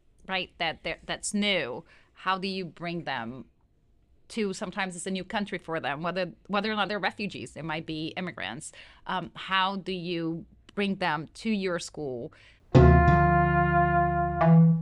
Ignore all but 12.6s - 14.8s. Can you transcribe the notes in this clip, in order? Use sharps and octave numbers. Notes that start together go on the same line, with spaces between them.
D2 C3 E3 B3 F4
D3 F3
E3